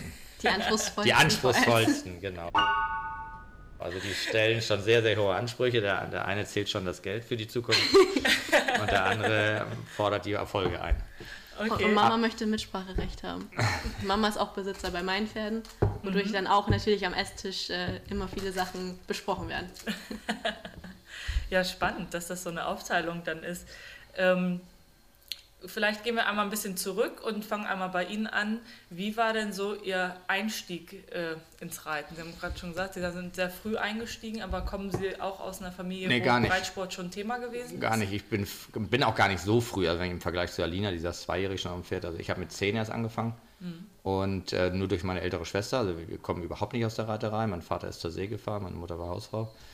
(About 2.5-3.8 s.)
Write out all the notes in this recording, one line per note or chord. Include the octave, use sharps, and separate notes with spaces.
A5 C#6 D#6 F#6 F7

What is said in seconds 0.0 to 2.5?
Die anspruchsvollsten. Die anspruchsvollsten, genau.